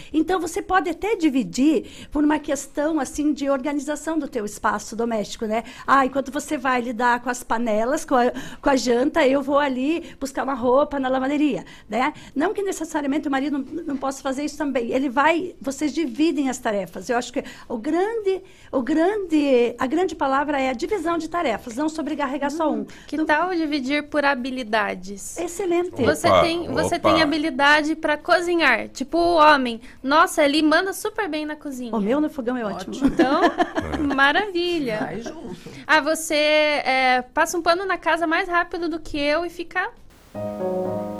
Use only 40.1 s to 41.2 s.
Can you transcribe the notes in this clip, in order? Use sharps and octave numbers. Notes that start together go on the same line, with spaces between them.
G#2 D#5
F#3 C#5
G#2 D#5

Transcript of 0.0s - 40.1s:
Então, você pode até dividir por uma questão, assim, de organização do teu espaço doméstico, né? Ah, enquanto você vai lidar com as panelas, com a, com a janta, eu vou ali buscar uma roupa na lavanderia, né? Não que necessariamente o marido não, não possa fazer isso também. Ele vai, vocês dividem as tarefas. Eu acho que o grande, o grande, a grande palavra é a divisão de tarefas, não sobrecarregar só um. Que tal dividir por habilidades? Excelente. Você Opa, tem, você opa. tem habilidade para cozinhar. Tipo o homem. Nossa, ele manda super bem na cozinha. O meu no fogão é ótimo. Então, maravilha. Vai junto. Ah, você é, passa um pano na casa mais rápido do que eu e fica